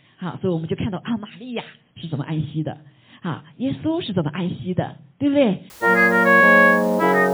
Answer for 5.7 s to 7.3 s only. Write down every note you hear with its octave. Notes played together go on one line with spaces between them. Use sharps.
A#2 F#3 A#3 A#4
G#4
A#4
C#5
G#2 F#3 A#3
F#2 C#3 F#3 E4
D#4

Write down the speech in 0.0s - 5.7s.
好，所以我们就看到啊玛利亚是怎么安息的，啊耶稣是怎么安息的，对不对？